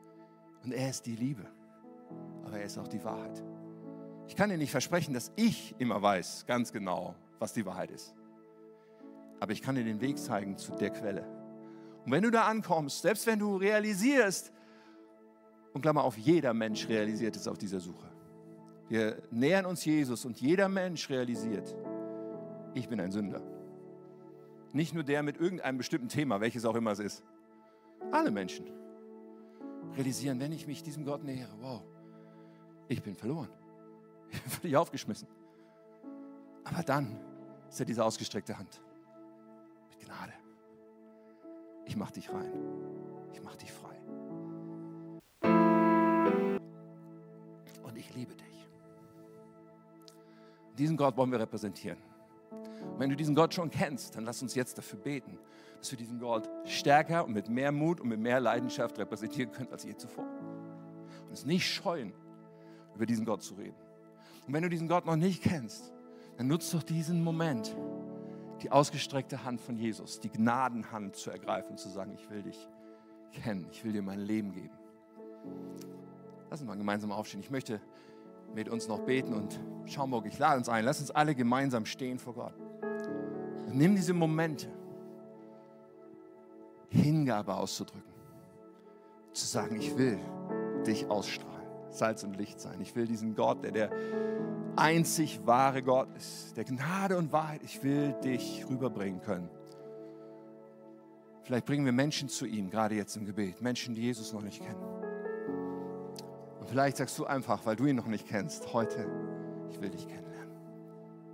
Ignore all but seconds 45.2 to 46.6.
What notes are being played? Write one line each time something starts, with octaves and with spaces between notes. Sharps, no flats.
F3 A3 E4
G3 B3